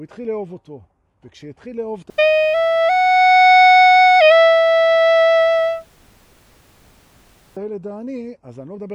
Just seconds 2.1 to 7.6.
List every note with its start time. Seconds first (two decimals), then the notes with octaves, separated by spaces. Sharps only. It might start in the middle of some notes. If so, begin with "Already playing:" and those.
2.19 D#5
2.54 E5
2.89 F#5
4.21 D#5
4.31 E5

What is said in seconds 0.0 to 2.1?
התחיל לאהוב אותו. וכשהתחיל לאהוב את